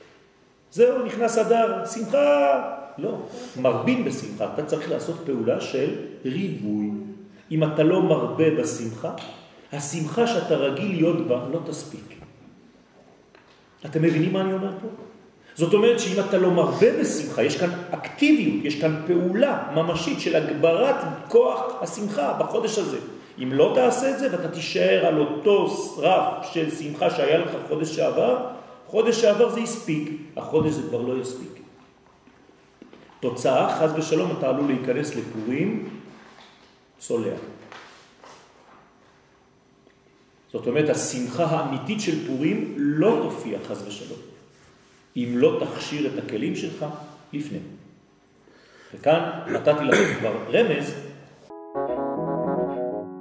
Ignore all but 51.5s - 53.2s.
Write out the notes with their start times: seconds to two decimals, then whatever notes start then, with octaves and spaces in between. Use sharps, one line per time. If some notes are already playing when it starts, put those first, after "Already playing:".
Already playing: E4 G#4
51.75 C#3 C#4 F#4
51.88 B2 B3 E4
51.96 C#3
52.16 B2 E3 G#3
52.26 C#3 E3
52.37 B2
52.43 F#3
52.46 C#3
52.56 B2 C#4 F#4
52.66 C#3
52.75 B2
52.91 G#2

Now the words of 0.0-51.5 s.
זהו, נכנס אדר, שמחה. לא, מרבין בשמחה. אתה צריך לעשות פעולה של ריבוי. אם אתה לא מרבה בשמחה, השמחה שאתה רגיל להיות בה לא תספיק. אתם מבינים מה אני אומר פה? זאת אומרת שאם אתה לא מרבה בשמחה, יש כאן אקטיביות, יש כאן פעולה ממשית של הגברת כוח השמחה בחודש הזה. אם לא תעשה את זה ואתה תישאר על אותו רף של שמחה שהיה לך חודש שעבר, חודש שעבר זה הספיק, החודש זה כבר לא יספיק. תוצאה, חז ושלום, אתה עלול להיכנס לפורים צולע. זאת אומרת, השמחה האמיתית של פורים לא תופיע חז ושלום. אם לא תכשיר את הכלים שלך לפני. וכאן נתתי לכם כבר רמז,